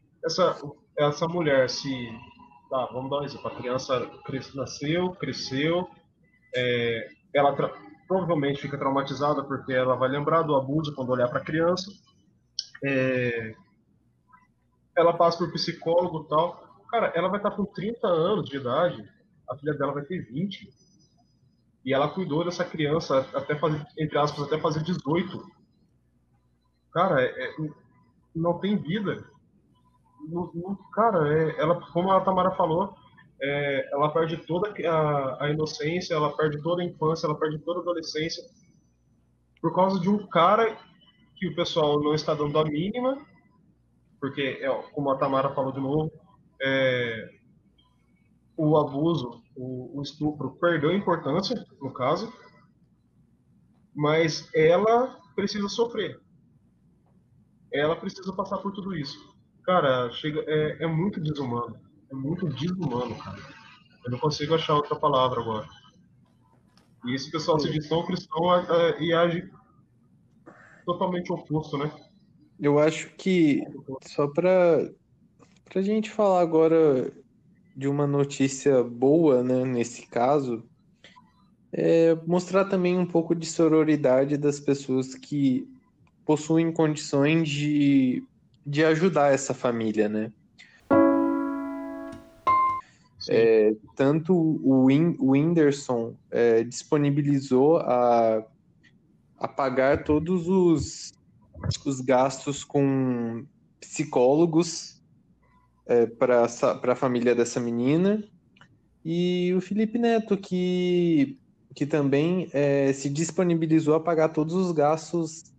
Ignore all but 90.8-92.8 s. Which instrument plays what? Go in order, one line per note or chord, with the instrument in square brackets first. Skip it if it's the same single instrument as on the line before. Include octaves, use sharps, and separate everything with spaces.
[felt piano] C#4 E4
C6